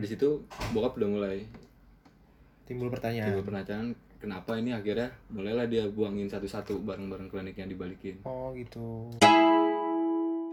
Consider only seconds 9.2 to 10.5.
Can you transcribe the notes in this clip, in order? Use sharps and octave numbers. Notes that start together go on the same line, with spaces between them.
E4 G#4 E5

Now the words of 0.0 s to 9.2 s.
di situ bokap udah mulai Timbul pertanyaan. timbul penasaran kenapa ini akhirnya mulailah dia buangin satu-satu barang-barang klinik yang dibalikin Oh gitu.